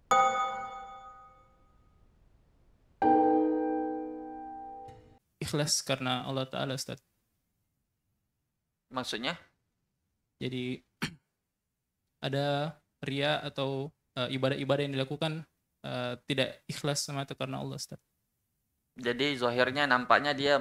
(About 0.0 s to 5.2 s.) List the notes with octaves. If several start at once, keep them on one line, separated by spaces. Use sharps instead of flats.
C5 G5 D#6
B3 D#4 A4 G5